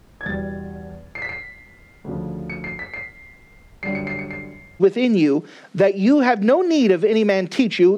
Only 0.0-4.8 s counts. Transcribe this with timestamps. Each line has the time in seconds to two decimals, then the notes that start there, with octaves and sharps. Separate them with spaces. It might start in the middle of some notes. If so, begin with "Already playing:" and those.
0.21 G#6
0.26 E2 B2 G3 A6
1.15 C7
1.22 B6
1.29 C7
2.04 D2 C#3 F3
2.50 C#7
2.64 C7
2.79 B6
2.94 C7
3.83 F#2 D3 G3 C7
3.95 C#7
4.07 C7
4.19 C#7
4.31 C7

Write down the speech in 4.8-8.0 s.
within you, that you have no need of any man teach you.